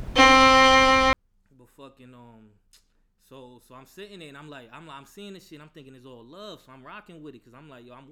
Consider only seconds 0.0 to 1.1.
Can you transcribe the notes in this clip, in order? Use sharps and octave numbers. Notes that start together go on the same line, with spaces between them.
C4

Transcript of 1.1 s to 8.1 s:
But fucking um, so so I'm sitting there and I'm like I'm I'm seeing this shit. I'm thinking it's all love, so I'm rocking with it because I'm like yo, I'm